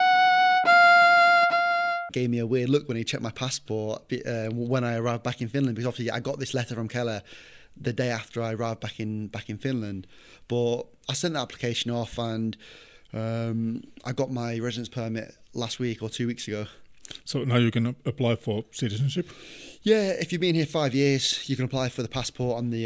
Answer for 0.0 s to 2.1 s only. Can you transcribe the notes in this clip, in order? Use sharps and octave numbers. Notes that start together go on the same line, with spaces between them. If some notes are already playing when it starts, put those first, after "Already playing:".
Already playing: F#5
F5
F5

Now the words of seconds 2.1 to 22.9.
gave me a weird look when he checked my passport uh, when I arrived back in Finland. Because obviously, I got this letter from Kela the day after I arrived back in back in Finland. But I sent the application off, and um, I got my residence permit last week or two weeks ago. So now you can apply for citizenship. Yeah, if you've been here five years, you can apply for the passport and the